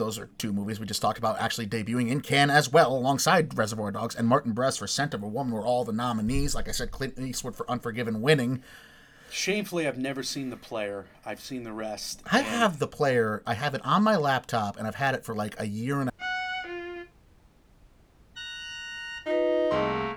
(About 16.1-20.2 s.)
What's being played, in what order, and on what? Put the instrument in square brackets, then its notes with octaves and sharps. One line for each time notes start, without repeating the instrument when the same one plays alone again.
[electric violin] F#5
F4
[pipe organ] A#5 F#6 A#6
[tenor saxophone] D#4 [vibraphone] F4 B4
[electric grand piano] C2 C6 [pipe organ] A3 A#3 [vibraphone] G#4